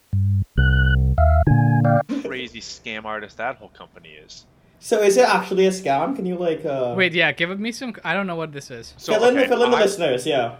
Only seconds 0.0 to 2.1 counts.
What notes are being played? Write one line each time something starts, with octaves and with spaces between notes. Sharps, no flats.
G2
C2 F#6
D#2 E5 F5
A#2 D3 G#5
D5 F5 G5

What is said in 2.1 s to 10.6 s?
crazy scam artist that whole company is. So is it actually a scam? Can you like uh Wait, yeah, give me some. I don't know what this is. So fill in okay, the fill in the I, listeners? Yeah.